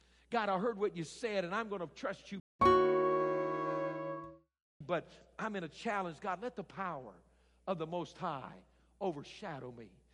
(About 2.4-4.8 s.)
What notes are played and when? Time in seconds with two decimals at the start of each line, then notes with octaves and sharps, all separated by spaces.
2.61 D#3 A#3 E4 F#4 C#5 C#6